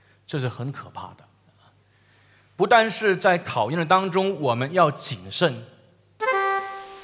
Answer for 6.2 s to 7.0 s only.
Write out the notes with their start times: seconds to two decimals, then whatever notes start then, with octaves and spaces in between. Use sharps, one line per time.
6.21 A4
6.27 C5
6.33 G4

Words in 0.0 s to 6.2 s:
这是很可怕的。不但是在考验的当中我们要谨慎，